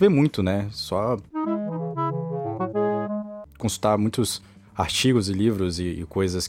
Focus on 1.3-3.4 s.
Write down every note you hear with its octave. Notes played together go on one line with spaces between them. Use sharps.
D#4
G#3 E4
E3
D#4
C#3
C#3 E4
E3
C#3
A2
A2 F#3 F#4
A2 G#3 G#4
A2
G#3
G#3